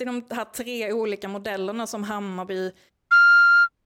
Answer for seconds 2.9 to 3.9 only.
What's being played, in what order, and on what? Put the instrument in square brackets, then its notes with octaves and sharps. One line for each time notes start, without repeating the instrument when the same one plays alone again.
[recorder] F6